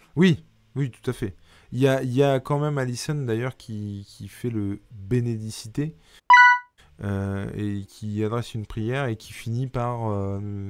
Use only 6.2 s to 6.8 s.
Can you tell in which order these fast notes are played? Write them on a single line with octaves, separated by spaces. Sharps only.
B5 B6 F#6